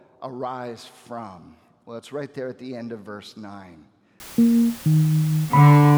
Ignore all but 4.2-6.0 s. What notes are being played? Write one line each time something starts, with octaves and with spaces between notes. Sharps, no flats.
A#3
D#3
D3 B5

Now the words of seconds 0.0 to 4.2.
arise from? Well, it's right there at the end of verse 9.